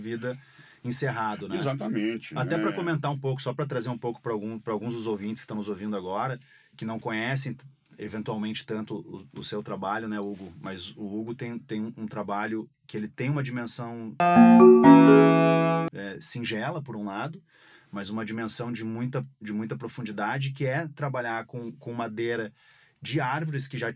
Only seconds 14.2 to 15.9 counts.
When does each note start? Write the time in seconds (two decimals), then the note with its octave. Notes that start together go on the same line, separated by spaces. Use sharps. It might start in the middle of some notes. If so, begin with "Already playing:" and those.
Already playing: F3
14.36 A#3
14.60 F#4
14.84 E3 C#4
15.08 G#4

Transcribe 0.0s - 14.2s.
vida encerrado. Né? Exatamente. Até né? para comentar um pouco, só para trazer um pouco para algum, pra alguns dos ouvintes que estão nos ouvindo agora, que não conhecem eventualmente tanto o, o seu trabalho, né, Hugo? Mas o Hugo tem, tem um, trabalho que ele tem uma dimensão